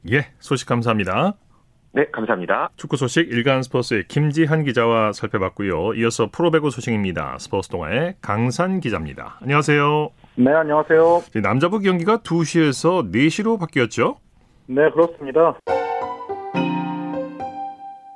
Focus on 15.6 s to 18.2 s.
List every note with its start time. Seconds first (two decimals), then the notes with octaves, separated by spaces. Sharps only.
15.67 A#4 C5 F#5 G5 A5
16.01 B5
16.29 G4
16.54 D3 F3 C4 A#5 D#7 F#7
17.13 C5
17.40 G5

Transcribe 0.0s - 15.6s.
예, 소식 감사합니다. 네, 감사합니다. 축구 소식 일간 스포츠의 김지한 기자와 살펴봤고요. 이어서 프로배구 소식입니다. 스포츠 동아의 강산 기자입니다. 안녕하세요. 네, 안녕하세요. 남자부 경기가 2시에서 4시로 바뀌었죠? 네, 그렇습니다.